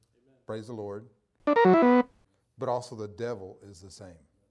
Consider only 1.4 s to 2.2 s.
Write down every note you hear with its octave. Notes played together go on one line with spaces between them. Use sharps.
D4
A#4
F#3
E4
B3